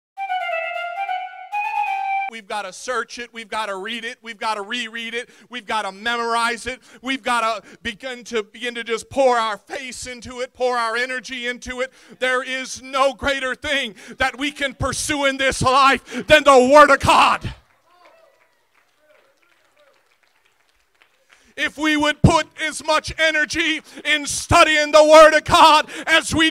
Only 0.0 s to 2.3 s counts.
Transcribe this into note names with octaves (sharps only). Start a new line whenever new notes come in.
G5
F#5
F5
E5
F5
F5
G5
F#5
G#5
A5
G#5
G5